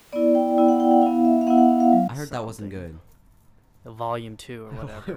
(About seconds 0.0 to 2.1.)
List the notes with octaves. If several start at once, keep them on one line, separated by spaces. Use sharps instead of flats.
B3 E4 D5
G5
B3 E4
F#5
G5
F#5
B3 E4 F5
E5
F5
B3 E4 F#5
F#5
F5
F5
F#3